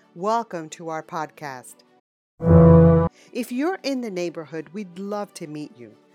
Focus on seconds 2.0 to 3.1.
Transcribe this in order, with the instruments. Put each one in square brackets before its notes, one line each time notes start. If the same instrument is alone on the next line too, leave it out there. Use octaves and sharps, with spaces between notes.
[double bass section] F2 C#3 E3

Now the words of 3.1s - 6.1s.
If you're in the neighborhood, we'd love to meet you.